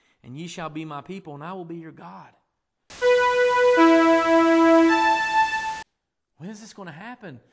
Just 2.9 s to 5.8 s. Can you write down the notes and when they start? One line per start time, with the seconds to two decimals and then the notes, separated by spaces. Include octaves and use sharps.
3.01 B4
3.77 E4
4.88 A5